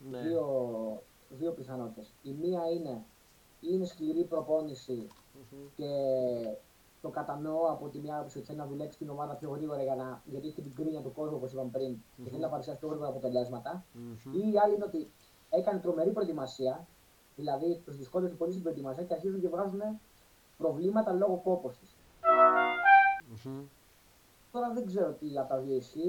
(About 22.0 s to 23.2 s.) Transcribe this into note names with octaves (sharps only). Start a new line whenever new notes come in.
B3 D#4 F#4 E5
F5
G5